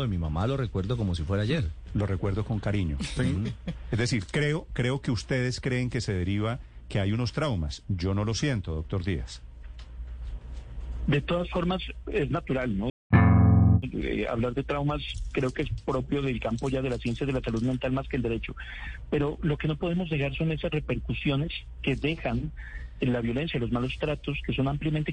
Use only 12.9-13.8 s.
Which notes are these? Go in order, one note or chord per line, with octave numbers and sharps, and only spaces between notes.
F2 A2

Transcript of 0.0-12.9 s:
de mi mamá lo recuerdo como si fuera ayer. Lo recuerdo con cariño. es decir, creo, creo que ustedes creen que se deriva que hay unos traumas. Yo no lo siento, doctor Díaz. De todas formas, es natural, ¿no?